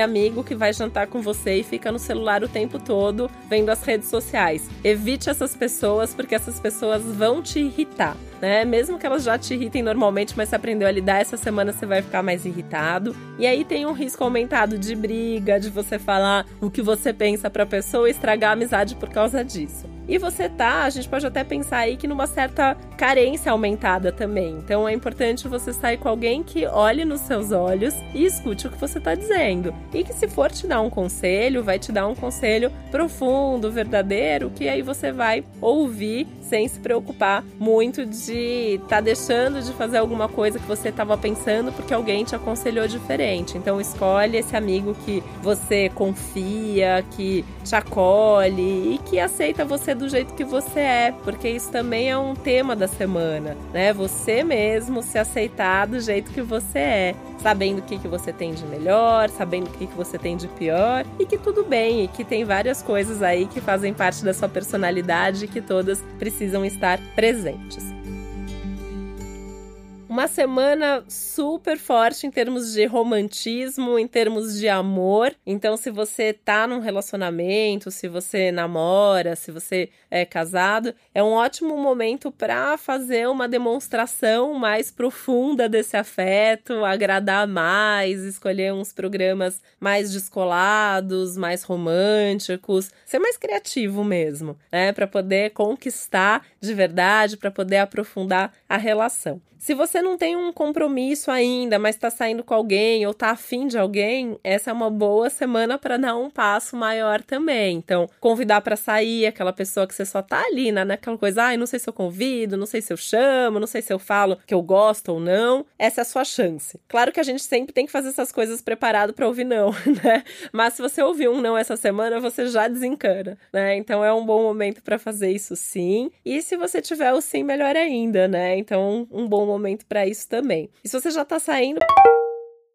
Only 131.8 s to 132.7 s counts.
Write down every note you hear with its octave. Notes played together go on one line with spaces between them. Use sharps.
E5
C#6
G5
A#4